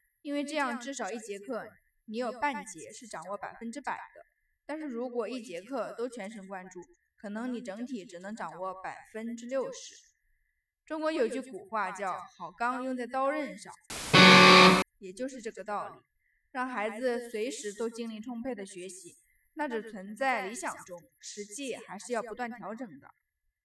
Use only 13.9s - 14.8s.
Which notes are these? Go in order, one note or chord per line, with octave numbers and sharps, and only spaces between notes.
F#3 D4